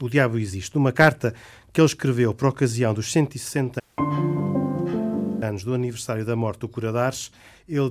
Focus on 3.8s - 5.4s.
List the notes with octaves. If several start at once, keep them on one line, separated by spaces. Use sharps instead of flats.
D3 C6
F3
G2
C4
F3
A3
G2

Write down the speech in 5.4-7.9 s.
anos do aniversário da morte do Curadares, ele